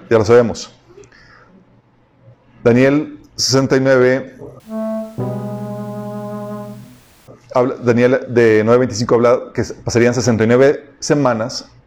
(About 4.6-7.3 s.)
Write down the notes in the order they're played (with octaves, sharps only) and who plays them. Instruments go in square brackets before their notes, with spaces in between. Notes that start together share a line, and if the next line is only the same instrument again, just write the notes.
[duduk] A3
[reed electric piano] B2 G3 B3 [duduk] G#3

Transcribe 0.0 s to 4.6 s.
ya lo sabemos. Daniel 69,